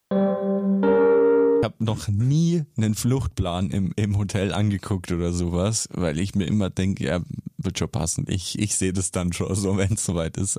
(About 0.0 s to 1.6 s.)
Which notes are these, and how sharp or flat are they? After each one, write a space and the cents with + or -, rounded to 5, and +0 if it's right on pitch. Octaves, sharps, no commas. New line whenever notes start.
G3 +0 C5 -20
C#4 +35 G4 +30 A#4 +0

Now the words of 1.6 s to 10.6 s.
habe noch nie einen Fluchtplan im, im Hotel angeguckt oder sowas, weil ich mir immer denke, ja, wird schon passen. Ich, ich sehe das dann schon so, wenn es soweit ist.